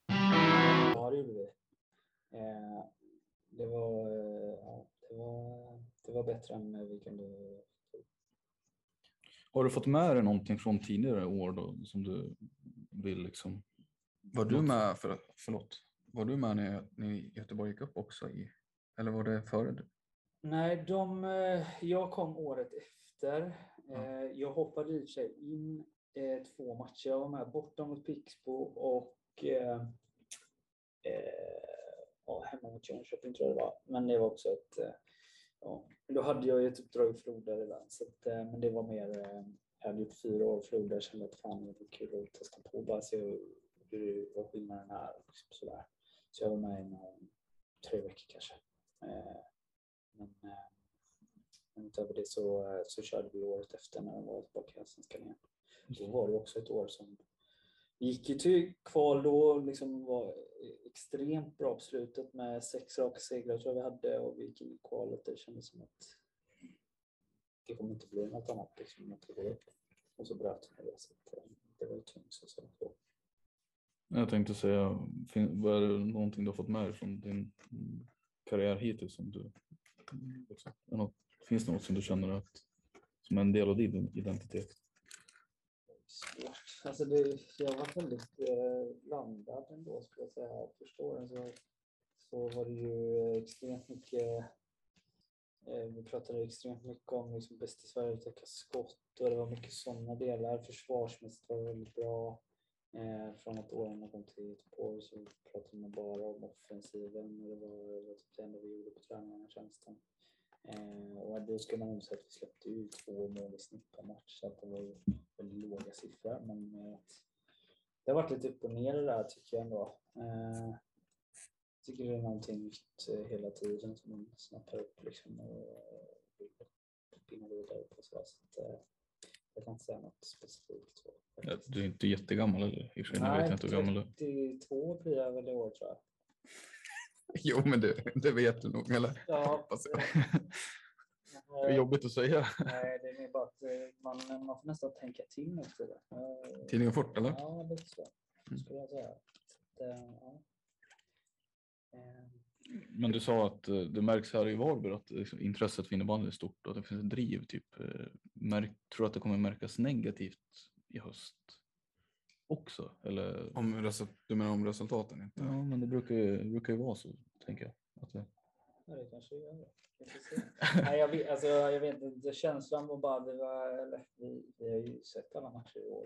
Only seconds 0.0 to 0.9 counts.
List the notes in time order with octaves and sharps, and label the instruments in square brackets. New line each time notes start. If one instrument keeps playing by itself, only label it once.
[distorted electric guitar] G3
[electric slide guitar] E3 [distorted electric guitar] D#4 E5
[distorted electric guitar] C4 F#4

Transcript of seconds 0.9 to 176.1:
Ja, det gjorde vi. Eh, det, var, eh, ja, det, var, det var bättre än vi kunde Har du fått med dig någonting från tidigare år då som du vill liksom? Var du med, för, förlåt, var du med när, när Göteborg gick upp också i, eller var det före? du? Nej, de, eh, jag kom året efter. Ja. Eh, Jag hoppade i sig in eh, två matcher. Jag var med borta mot Pixbo och eh, eh, ja, hemma mot Jönköping tror jag det var. Men det var också ett... eh, Ja, då hade jag ju typ ett uppdrag i Floda redan. Så att, eh, men det var mer... eh, Jag hade gjort fyra år i Floda. Kände att fan, det var kul att testa på. Bara se hur- hur, vad skillnaden är. och Liksom sådär. Så jag var med i tre veckor kanske. Eh, Men, eh, men utöver det så, eh, så körde vi året efter när de var tillbaka i Allsvenskan igen. Då var det också ett år som gick ju till kval då och liksom var extremt bra på slutet med sex raka segrar tror jag vi hade och vi gick in i kvalet. Det kändes som att det kommer inte bli något annat liksom, att går upp. Och så bröt vi det. Så eh, det var ju tungt. Så, så. Jag tänkte säga, vad är det någonting du har fått med dig från din karriär hittills? Som du, liksom, något, finns det något som du känner att som är en del av din identitet? Svårt. Alltså det, jag var väldigt eh, blandad ändå skulle jag säga. Första åren så, så var det ju eh, extremt mycket eh, vi pratade extremt mycket om liksom bäst i Sverige utveckla skott och det var mycket sådana delar. Försvarsmässigt var det väldigt bra. Eh, från att åren kom till Göteborg så pratade man bara om offensiven och det var, det var typ det enda vi gjorde på träningarna känns det. Eh, och då ska man säga att vi släppte ut två mål i snitt per match så att det var ju väldigt låga siffror. Men eh, det har varit lite upp och ner det där tycker jag ändå. Eh, tycker det är någonting nytt eh, hela tiden som man snappar upp liksom och eh, vill spinna vidare på. Så, så att, eh, jag kan inte säga något specifikt. Så, Du är inte jättegammal eller? Är. 32 blir jag väl i år tror jag. Jo, men det, det vet du nog, eller? Ja, Hoppas jag. Det är jobbigt att säga. Nej, det är mer bara att eh, man, man får nästan tänka till nu för det. Eh, Tidningen Fort, eller? Ja, lite så skulle jag säga. Så att, eh, ja. Men du sa att det märks här i Varberg att liksom, intresset för innebandy är stort och det finns ett driv. Typ, märk, tror du att det kommer märkas negativt i höst också? Eller? Om du menar om resultaten inte? Ja, men det brukar ju, det brukar ju vara så, tänker jag. Att det, Ja, det kanske gör det. Nej, jag, vet, alltså, jag vet inte. Känslan var bara, det var, eller, vi, vi har ju sett alla matcher i år.